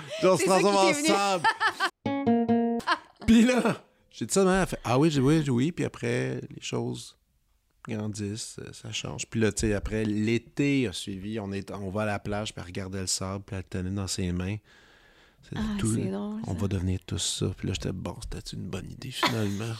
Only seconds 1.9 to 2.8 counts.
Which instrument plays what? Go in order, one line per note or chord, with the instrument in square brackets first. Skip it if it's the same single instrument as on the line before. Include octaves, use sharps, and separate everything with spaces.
[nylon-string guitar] C#4
A#3
A#3